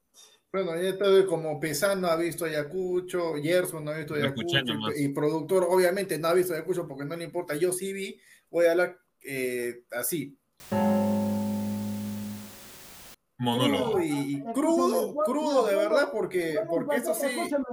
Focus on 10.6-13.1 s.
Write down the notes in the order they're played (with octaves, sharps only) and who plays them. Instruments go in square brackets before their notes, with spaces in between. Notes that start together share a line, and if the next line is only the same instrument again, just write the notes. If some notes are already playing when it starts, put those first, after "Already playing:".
[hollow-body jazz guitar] G#2 [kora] F#3 C4 F5 [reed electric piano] G#3 A5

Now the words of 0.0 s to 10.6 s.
Bueno, ya estoy como Pesano ha visto Ayacucho, Gerson no ha visto Ayacucho, y, y productor obviamente no ha visto Ayacucho porque no le importa. Yo sí vi, voy a hablar eh, así,